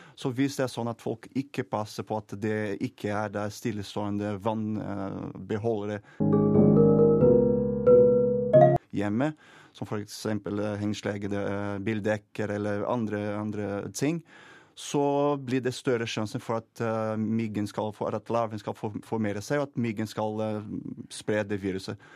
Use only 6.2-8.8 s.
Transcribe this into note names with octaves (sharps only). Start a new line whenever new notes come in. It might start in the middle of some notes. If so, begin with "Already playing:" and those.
Already playing: A#1 G#2 D#3 G#3 C#4
G#4
A#1 G#2 D#3 G#3 C#4 G#4
A#4
A#4
C#2 B2 A#3 B4
C#2 B2 A#3 B4
C#3 F3 D#5
F5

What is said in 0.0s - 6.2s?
Så hvis det er sånn at folk ikke passer på at det ikke er der stillestående vannbeholdere